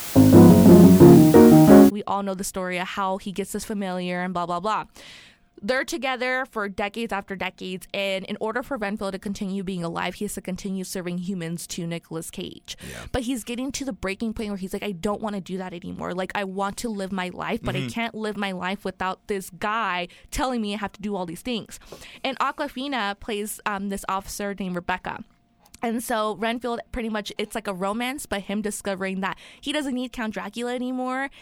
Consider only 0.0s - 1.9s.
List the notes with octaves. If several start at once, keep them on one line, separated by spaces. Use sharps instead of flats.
G#1
G#2 F3 B3
F#1
F#2 F3 G#3
F#2
C#3 F3 A#3 F4
D#3
A#3 D#4 F#4 A#4
D#3
G#3 C#4 F#4